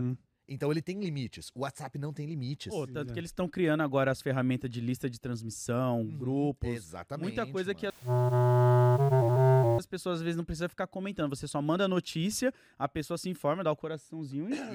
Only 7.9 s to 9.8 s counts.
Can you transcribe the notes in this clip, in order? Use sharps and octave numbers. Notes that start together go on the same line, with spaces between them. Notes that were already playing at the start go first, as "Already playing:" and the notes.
B2
B2
C#3
C3
A#2
B2
C3
A#2